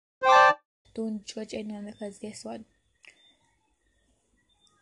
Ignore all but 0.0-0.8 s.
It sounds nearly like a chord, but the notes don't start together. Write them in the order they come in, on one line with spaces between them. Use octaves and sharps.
C5 G5 D6 A5 D5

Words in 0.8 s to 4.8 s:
Don't judge anyone because guess what?